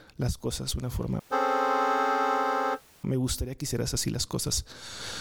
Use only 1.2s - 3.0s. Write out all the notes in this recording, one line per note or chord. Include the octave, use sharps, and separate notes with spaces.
C4 C#4 G#4 A4 C5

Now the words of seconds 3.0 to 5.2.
Me gustaría que hicieras así las cosas.